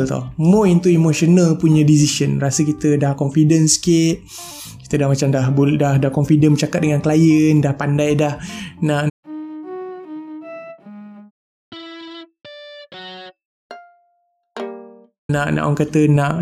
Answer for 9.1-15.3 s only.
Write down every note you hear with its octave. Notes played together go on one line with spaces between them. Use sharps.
D#4
F#4
D#4
E5
G#3
E4
D5
F#4 C#5
F5
G3 A#3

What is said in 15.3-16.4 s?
nak nak orang kata nak